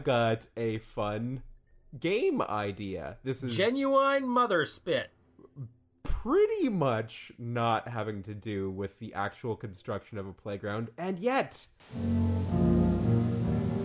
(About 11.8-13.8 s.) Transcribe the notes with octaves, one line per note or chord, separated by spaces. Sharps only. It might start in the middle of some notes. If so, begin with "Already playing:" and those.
F#1 A3
F#1 B1 F3 G#3
A#2 D#3 F#3
G#1 D#2 F#3 G3